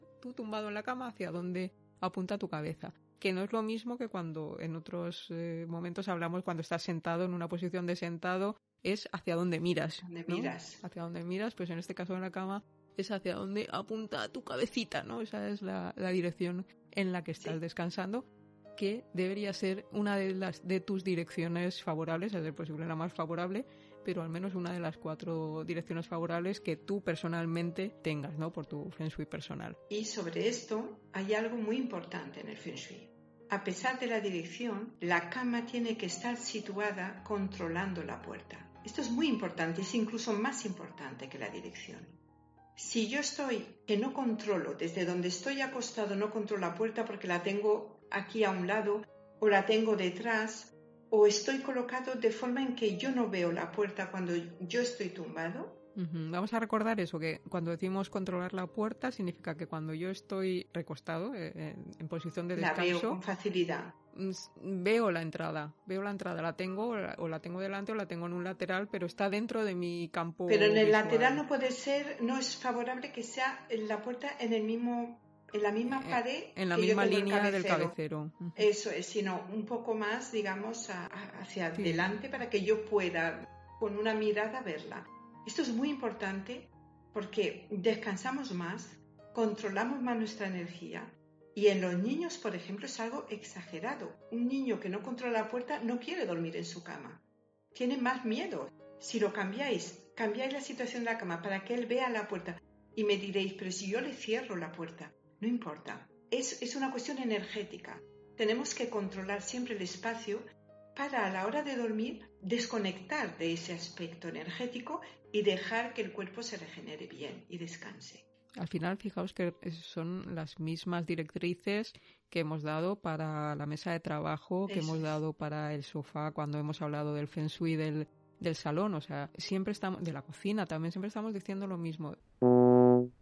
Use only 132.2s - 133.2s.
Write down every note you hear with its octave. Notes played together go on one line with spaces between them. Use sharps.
B2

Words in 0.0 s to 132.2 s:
tú tumbado en la cama hacia dónde apunta tu cabeza. Que no es lo mismo que cuando en otros eh, momentos hablamos cuando estás sentado en una posición de sentado, es hacia dónde miras. miras. Hacia dónde miras, pues en este caso en la cama es hacia dónde apunta tu cabecita, ¿no? Esa es la, dirección en la que estás descansando, que debería ser una de las de tus direcciones favorables, es ser posible la más favorable, pero al menos una de las cuatro direcciones favorables que tú personalmente tengas, ¿no? Por tu Feng Shui personal. Y sobre esto hay algo muy importante en el Feng Shui. A pesar de la dirección, la cama tiene que estar situada controlando la puerta. Esto es muy importante, es incluso más importante que la dirección. Si yo estoy que no controlo, desde donde estoy acostado no controlo la puerta porque la tengo aquí a un lado o la tengo detrás o estoy colocado de forma en que yo no veo la puerta cuando yo estoy tumbado, Vamos a recordar eso, que cuando decimos controlar la puerta significa que cuando yo estoy recostado, eh, en, posición de descanso... La veo con facilidad. Mm, veo la entrada, veo la entrada, la tengo o la tengo delante o la tengo en un lateral, pero está dentro de mi campo. Pero en el lateral no puede ser, no es favorable que sea la puerta en el mismo en la misma eh, pared. En la misma línea del cabecero. Eso es, sino un poco más, digamos, hacia adelante para que yo pueda con una mirada verla. Esto es muy importante porque descansamos más, controlamos más nuestra energía y en los niños, por ejemplo, es algo exagerado. Un niño que no controla la puerta no quiere dormir en su cama. Tiene más miedo. Si lo cambiáis, cambiáis la situación de la cama para que él vea la puerta y me diréis, pero si yo le cierro la puerta, no importa. Es, es una cuestión energética. Tenemos que controlar siempre el espacio para a la hora de dormir desconectar de ese aspecto energético y dejar que el cuerpo se regenere bien y descanse. Al final, fijaos que son las mismas directrices que hemos dado para la mesa de trabajo, que hemos dado para el sofá cuando hemos hablado del feng shui del, del salón, o sea, siempre estamos, de la cocina también, siempre estamos diciendo lo mismo.